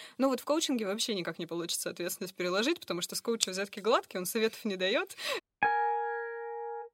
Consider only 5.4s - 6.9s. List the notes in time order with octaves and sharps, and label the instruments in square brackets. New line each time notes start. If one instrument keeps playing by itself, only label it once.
[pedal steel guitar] A#4 G#5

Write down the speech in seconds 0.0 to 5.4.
Но вот в коучинге вообще никак не получится ответственность переложить, потому что с коуча взятки гладкие, он советов не дает,